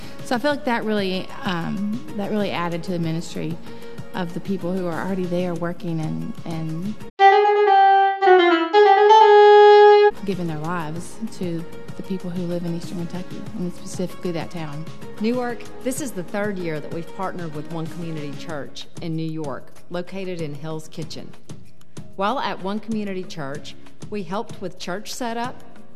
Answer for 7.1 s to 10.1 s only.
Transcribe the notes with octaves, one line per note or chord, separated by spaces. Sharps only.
G4
G#4
G#4
G#4
G4
G4
F#4
F4
E4
G#4
G4
G#4
A4
G#4